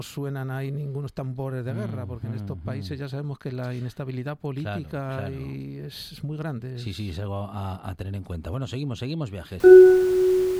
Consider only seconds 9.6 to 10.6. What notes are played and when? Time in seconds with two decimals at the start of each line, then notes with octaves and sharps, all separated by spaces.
9.64 F#4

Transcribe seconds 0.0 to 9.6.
suenan ahí ningunos tambores de guerra, porque en estos países ya sabemos que la inestabilidad política claro. y es, es muy grande. Sí, sí, es algo a, a tener en cuenta. Bueno, seguimos, seguimos viaje,